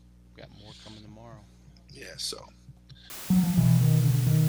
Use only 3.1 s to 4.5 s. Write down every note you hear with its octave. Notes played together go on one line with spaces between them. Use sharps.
F#3
F3
B2 E3
D#3
D3
D#3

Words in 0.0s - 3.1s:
we got more coming tomorrow. Yeah, so.